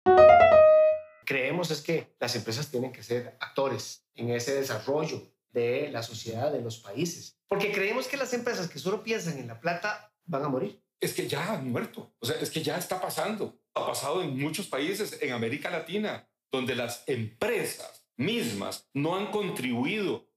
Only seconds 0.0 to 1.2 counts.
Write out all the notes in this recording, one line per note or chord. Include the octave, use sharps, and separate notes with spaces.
F#4
D#5
F5
E5
D#5